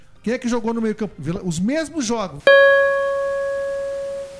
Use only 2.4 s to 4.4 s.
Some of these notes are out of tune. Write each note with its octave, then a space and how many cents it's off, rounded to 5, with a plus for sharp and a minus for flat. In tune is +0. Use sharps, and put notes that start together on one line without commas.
C#5 +0